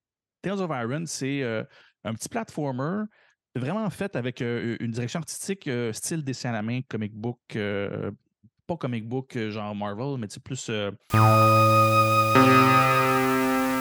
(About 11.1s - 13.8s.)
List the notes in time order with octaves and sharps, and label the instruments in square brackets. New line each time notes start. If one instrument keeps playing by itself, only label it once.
[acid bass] A2 [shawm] D#6
[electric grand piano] C3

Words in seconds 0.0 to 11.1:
Tales of Iron, c'est euh, un petit platformer vraiment fait avec euh, une direction artistique euh, style dessin à la main, comic book, pas comic book genre Marvel, mais plus,